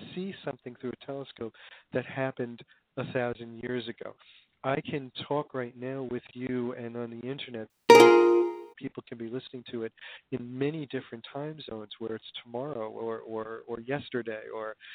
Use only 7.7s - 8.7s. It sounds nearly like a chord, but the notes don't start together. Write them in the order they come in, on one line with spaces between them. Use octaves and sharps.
A#4 G#4 F4